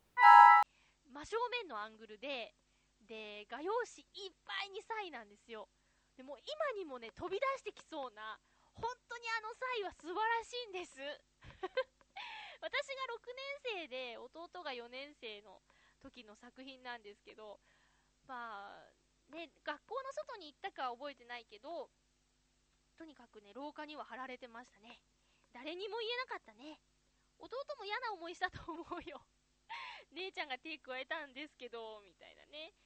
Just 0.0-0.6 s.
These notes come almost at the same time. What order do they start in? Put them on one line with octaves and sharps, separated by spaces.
B5 A#5 G#5 E6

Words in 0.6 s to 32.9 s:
真正面のアングルで、で、画用紙いっぱいにサイなんですよ。でも今にもね、飛び出してきそうな、本当にあのサイは素晴らしいんです。私が6 年生で、弟が4年生の 時の作品なんですけど、まあ、ね、学校の外に行ったかは覚えてないけど、とにかくね、廊下には貼られてましたね。誰にも言えなかったね。弟も嫌な思いしたと思うよ。姉ちゃんが手加えたんですけど、みたいなね。